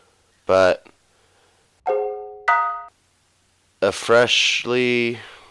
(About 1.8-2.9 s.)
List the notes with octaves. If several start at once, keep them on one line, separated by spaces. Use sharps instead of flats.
G#4 C5 F#5 A5
F5 A#5 D#6 F#6 B6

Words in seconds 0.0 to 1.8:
But